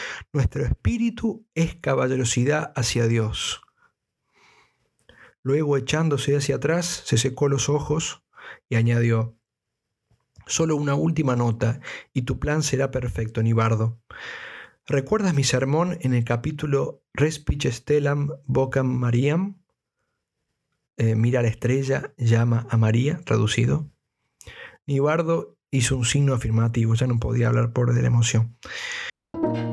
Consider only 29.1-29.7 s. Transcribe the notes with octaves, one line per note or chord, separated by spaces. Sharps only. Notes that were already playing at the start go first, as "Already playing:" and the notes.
E4
A#2 D#4